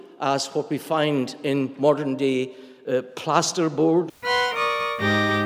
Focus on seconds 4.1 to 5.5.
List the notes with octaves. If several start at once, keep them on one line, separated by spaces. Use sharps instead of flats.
B4 F#5 C6 F6
A#4 D5 C#6 D#6
G#2 D#4 G4 D6 A#6